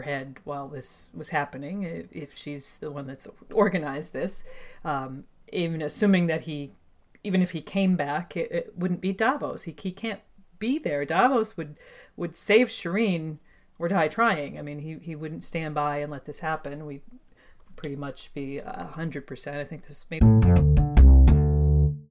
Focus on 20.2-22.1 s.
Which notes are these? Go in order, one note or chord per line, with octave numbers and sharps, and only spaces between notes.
A2
F2
D2
D3
C2
D2